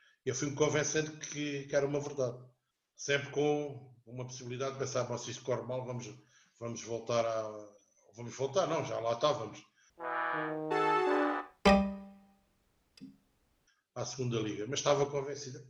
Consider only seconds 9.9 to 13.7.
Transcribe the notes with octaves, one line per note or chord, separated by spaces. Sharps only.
B2 E3
D#3
F#4 G#4 A4 A5
D#2 A#2 B3 D4
G3 G4 D#5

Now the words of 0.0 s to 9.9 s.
E eu fui-me convencendo que, que, era uma verdade. Sempre com uma possibilidade de pensar, mas se isto corre mal, vamos, vamos voltar a... Vamos voltar, não, já lá estávamos,